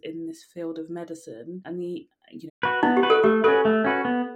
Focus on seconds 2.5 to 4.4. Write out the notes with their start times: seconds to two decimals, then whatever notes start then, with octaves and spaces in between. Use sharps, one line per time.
2.63 F#4 B4
2.83 B3 E4
2.97 G4
3.03 F#4 B4
3.10 A4
3.24 A3 G4
3.44 C#4 F#4 A4 B4
3.65 A3
3.84 C#4 F#4 B4
4.05 B3